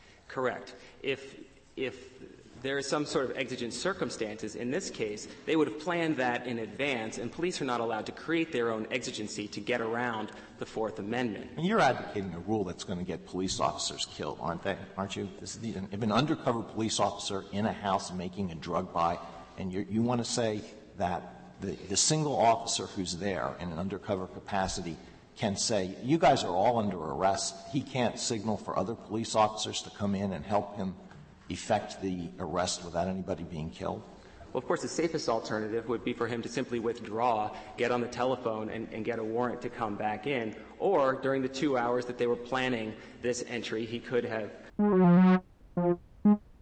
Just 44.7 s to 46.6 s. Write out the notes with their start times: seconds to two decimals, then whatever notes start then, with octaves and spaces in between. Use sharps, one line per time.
44.79 G#3
44.92 F#3
45.04 F3
45.17 F#3
45.77 F3
46.25 G#3